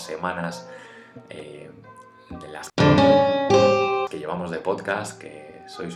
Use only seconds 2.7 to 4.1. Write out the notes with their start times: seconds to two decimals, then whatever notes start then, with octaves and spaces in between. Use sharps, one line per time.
2.78 F2 D3
2.98 C#4
3.50 G4 C5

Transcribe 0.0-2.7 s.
semanas eh, de las